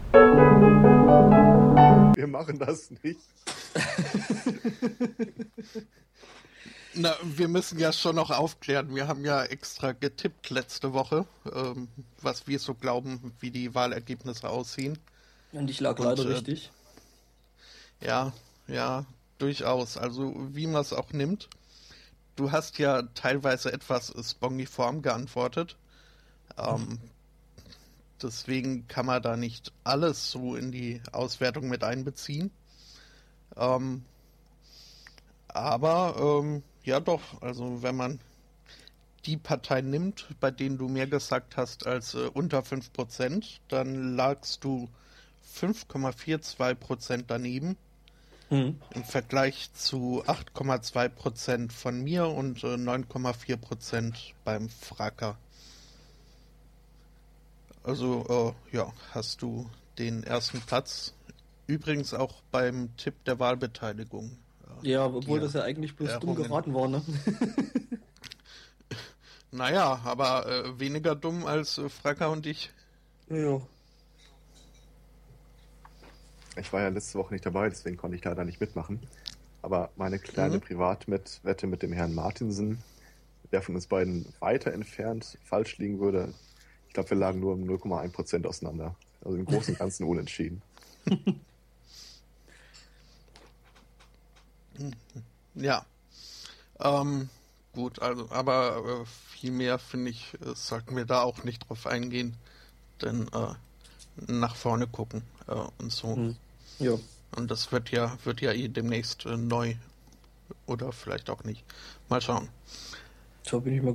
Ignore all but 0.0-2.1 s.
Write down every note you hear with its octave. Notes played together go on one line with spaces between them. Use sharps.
B3 A4 C#5
D3
G#4 B4
G#3
G#4
D3
B3 G#4
D3
D5 F#5
G#3
E5 G#5
D3
B3
D3
F#5 A5
G#3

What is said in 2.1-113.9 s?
wir machen das nicht. Na, wir müssen ja schon noch aufklären. Wir haben ja extra getippt letzte Woche, ähm, was wir so glauben, wie die Wahlergebnisse aussehen. Und ich lag Und, leider äh, richtig. Ja, ja, durchaus. Also wie man es auch nimmt. Du hast ja teilweise etwas spongiform geantwortet. Ähm, Deswegen kann man da nicht alles so in die Auswertung mit einbeziehen. Ähm, aber ähm, ja doch, also wenn man die Parteien nimmt, bei denen du mehr gesagt hast als äh, unter 5%, dann lagst du 5,42% daneben. Mhm. Im Vergleich zu 8,2% von mir und äh, 9,4% beim Fracker. Also, äh, ja, hast du den ersten Platz. Übrigens auch beim Tipp der Wahlbeteiligung. Äh, ja, obwohl das ja eigentlich bloß dumm geraten war, ne? naja, aber äh, weniger dumm als äh, Fracker und ich. Ja. Ich war ja letzte Woche nicht dabei, deswegen konnte ich leider nicht mitmachen. Aber meine kleine mhm. Privatwette mit dem Herrn Martinsen, der von uns beiden weiter entfernt falsch liegen würde, ich glaube, wir lagen nur um 0,1 Prozent auseinander. Also im Großen und Ganzen unentschieden. ja. Ähm, gut, also, aber äh, viel mehr finde ich, äh, sollten wir da auch nicht drauf eingehen. Denn äh, nach vorne gucken äh, und so. Mhm. Ja. Und das wird ja, wird ja eh demnächst äh, neu. Oder vielleicht auch nicht. Mal schauen. So bin ich mal